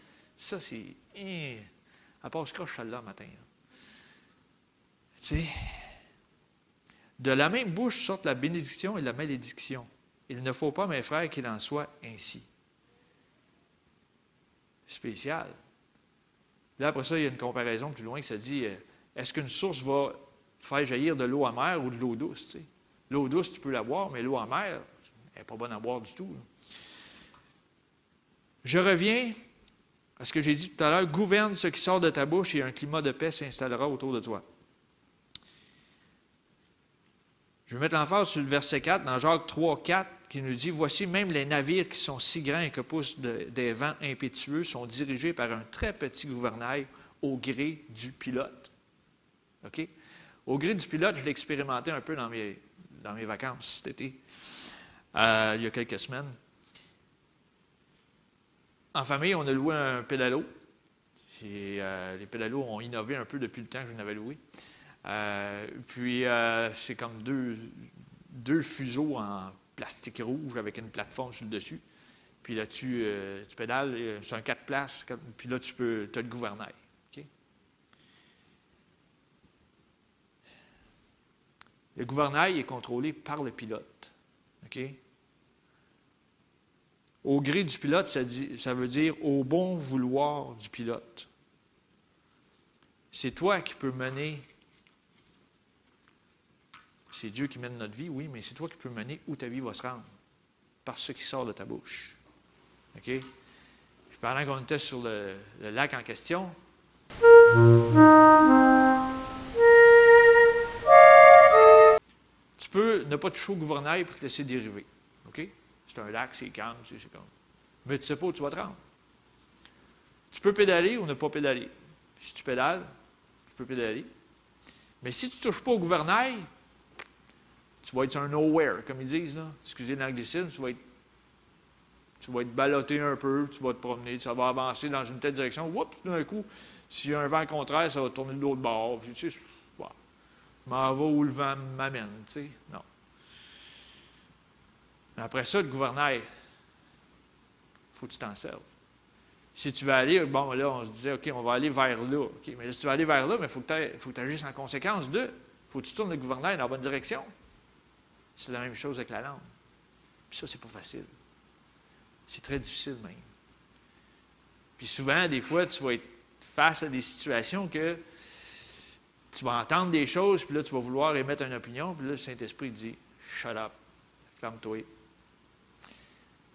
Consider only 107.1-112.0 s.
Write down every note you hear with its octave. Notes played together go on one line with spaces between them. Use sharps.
A#4
A#2
D#4
C4
A#4
C#5 D#5 F5 D6
A4 D#5 D#6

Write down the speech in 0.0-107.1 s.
Ça, c'est. À part ce croche là matin. Tu sais, de la même bouche sortent la bénédiction et la malédiction. Il ne faut pas, mes frères, qu'il en soit ainsi. Spécial. Là, après ça, il y a une comparaison plus loin qui se dit euh, est-ce qu'une source va faire jaillir de l'eau amère ou de l'eau douce? L'eau douce, tu peux la boire, mais l'eau amère, elle n'est pas bonne à boire du tout. Je reviens à ce que j'ai dit tout à l'heure. Gouverne ce qui sort de ta bouche et un climat de paix s'installera autour de toi. Je vais mettre l'emphase sur le verset 4, dans Jacques 3, 4, qui nous dit Voici même les navires qui sont si grands et que poussent des vents impétueux sont dirigés par un très petit gouvernail au gré du pilote. OK? Au gré du pilote, je l'ai expérimenté un peu dans mes, dans mes vacances cet été. Euh, il y a quelques semaines. En famille, on a loué un pédalo. Euh, les pédalos ont innové un peu depuis le temps que je l'avais loué. Euh, puis, c'est comme deux, deux fuseaux en plastique rouge avec une plateforme sur le dessus. Puis là, tu, tu pédales, c'est un quatre places. Puis là, tu peux, as le gouvernail. Le gouvernail est contrôlé par le pilote. Au gré du pilote, ça, veut dire au bon vouloir du pilote. C'est toi qui peux mener. C'est Dieu qui mène notre vie, oui, mais c'est toi qui peux mener où ta vie va se rendre, par ce qui sort de ta bouche. OK? pendant qu'on était sur le, lac en question,